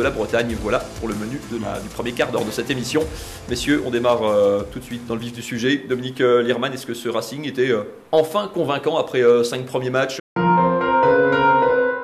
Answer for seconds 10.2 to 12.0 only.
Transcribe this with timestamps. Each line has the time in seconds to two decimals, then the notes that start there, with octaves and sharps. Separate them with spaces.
10.36 F3 A#4
10.57 C4
10.81 C4 A#4
11.03 C#3 B4
11.25 C4
11.32 A#4
11.47 C4
11.62 B4
11.70 C4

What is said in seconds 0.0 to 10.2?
la Bretagne? Voilà pour le menu du premier quart d'heure de cette émission. Messieurs, on démarre tout de suite dans le vif du sujet. Dominique euh, Lierman, est-ce que ce Racing était euh, enfin convaincant après 5 premiers matchs,